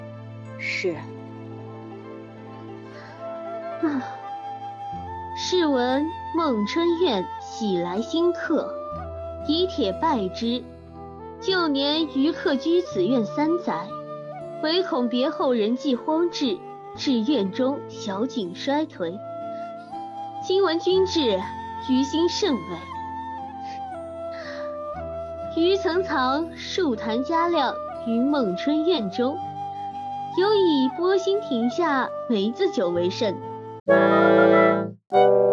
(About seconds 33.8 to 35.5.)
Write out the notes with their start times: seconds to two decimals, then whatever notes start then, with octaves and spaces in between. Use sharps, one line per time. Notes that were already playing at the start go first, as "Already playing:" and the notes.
33.87 A2 E3 G3 C#5
33.98 C#5
34.08 D#5
34.18 F5
34.35 F5
34.50 E5
35.13 B2 G3 F#5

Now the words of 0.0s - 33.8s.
是。啊，试闻孟春院喜来新客，以帖拜之。旧年余客居此院三载，唯恐别后人迹荒至。至院中小景衰颓，今闻君至，于心甚慰。余曾藏数坛佳酿于孟春院中，尤以波心亭下梅子酒为甚，